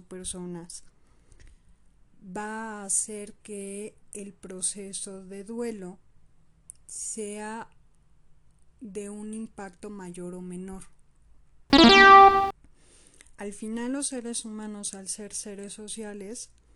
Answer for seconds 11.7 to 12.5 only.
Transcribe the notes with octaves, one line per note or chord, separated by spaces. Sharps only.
C#4
E4
A#3
G4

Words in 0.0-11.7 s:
personas va a hacer que el proceso de duelo sea de un impacto mayor o menor.